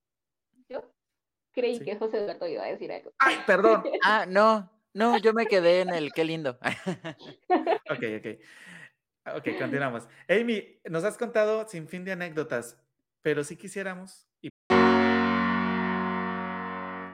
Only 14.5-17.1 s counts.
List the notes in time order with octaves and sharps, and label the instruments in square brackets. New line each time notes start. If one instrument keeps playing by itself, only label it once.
[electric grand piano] F#2 F#3 A#3 F#4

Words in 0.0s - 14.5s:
Yo creí que José Eduardo iba a decir algo. Ay, perdón. ah, no. No, yo me quedé en el qué lindo. ok, ok. Ok, continuamos. Amy, nos has contado sin fin de anécdotas, pero si quisiéramos, y